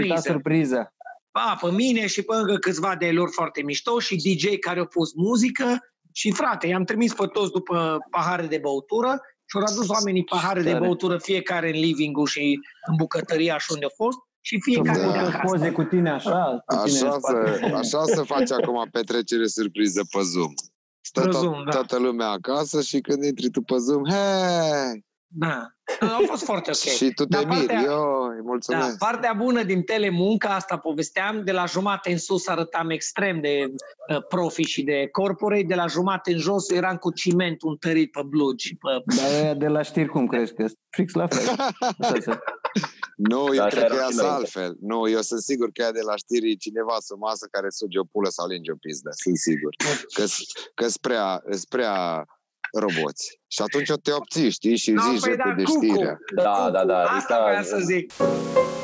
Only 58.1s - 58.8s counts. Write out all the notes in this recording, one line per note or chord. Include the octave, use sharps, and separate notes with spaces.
C#3 E3 G3 A#3 C#4 C#5
C5